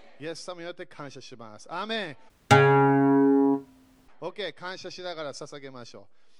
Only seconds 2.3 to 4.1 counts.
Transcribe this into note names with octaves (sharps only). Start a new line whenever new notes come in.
C#3